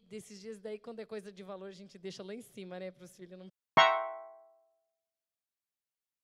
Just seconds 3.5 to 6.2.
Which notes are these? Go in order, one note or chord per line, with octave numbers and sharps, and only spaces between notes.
E5 F#5 G5 A#5 C6 C#6